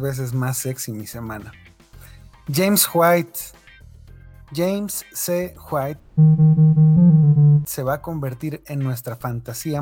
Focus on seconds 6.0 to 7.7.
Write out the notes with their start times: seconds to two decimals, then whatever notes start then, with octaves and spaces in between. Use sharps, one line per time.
6.17 D#3
6.38 D#3
6.57 D#3
6.76 D#3
6.96 F3
7.10 D#3
7.23 D3
7.36 D3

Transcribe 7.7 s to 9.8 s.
se va a convertir en nuestra fantasía